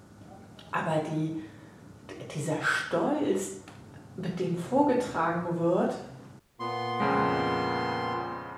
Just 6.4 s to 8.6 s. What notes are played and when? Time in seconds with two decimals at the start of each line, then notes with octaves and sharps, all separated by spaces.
6.60 A#2 B3 C6
7.00 F2 C#3 G#3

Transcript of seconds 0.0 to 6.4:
Aber die, dieser Stolz, mit dem vorgetragen wird,